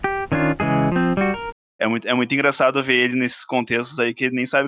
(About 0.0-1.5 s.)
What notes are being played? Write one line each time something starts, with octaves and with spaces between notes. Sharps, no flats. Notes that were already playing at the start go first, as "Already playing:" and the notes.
G4
D#3 C#4 D4 F4
C#3 E3 G#3 G#4
F3 C4
G3 F#4
A#4